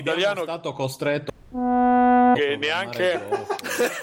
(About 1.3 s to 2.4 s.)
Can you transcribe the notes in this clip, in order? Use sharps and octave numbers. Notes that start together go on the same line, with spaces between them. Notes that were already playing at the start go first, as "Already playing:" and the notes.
B3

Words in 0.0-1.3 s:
italiano abbiamo stato costretto